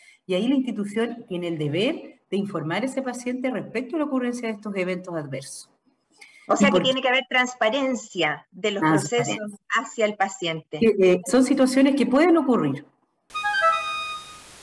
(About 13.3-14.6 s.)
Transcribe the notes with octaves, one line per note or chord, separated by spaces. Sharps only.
D#6
G#5
G6
E5
D#6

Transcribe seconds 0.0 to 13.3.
Y ahí la institución tiene el deber de informar a ese paciente respecto a la ocurrencia de estos eventos adversos. O sea que tiene que haber transparencia de los procesos hacia el paciente. Eh, son situaciones que pueden ocurrir.